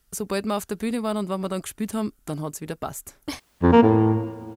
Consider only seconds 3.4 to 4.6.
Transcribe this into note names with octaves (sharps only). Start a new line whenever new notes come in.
F2
A#3
A2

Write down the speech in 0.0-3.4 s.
Sobald wir auf der Bühne waren und wenn wir dann gespielt haben, dann hat es wieder passt.